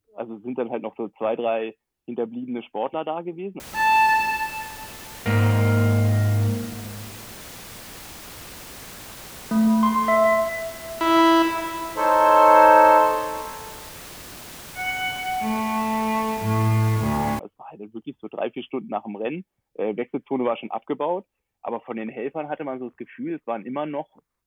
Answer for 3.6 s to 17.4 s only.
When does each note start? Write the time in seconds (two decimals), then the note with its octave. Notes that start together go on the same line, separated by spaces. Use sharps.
3.75 A5
5.26 G#2 A#3
9.51 A3
9.83 C6
10.08 E5
11.01 E4
11.96 D#4 A4 C5 C#5
14.76 F#5
15.41 A3
16.41 A2
17.00 D2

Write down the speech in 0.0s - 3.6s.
also sind dann halt noch so zwei, drei hinterbliebene Sportler da gewesen.